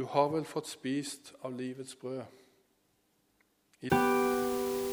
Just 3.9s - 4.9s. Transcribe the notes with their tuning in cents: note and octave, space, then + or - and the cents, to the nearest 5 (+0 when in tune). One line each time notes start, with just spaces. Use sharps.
B3 +0 G4 +0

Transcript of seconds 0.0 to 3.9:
har vel fått spist av livets brød. I